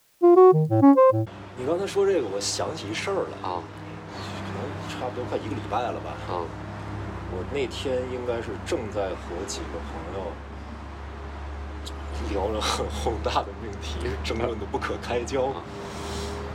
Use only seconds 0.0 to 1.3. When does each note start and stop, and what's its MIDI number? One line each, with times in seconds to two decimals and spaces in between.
0.23 0.36 65
0.36 0.53 66
0.54 0.64 51
0.69 0.81 45
0.82 0.91 61
0.97 1.10 72
1.12 1.22 45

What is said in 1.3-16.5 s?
你刚才说这个，我想起一事儿来，啊可能差不多快一个礼拜了吧。啊我那天应该是正在和几个朋友聊了很宏大的命题，争论的不可开交。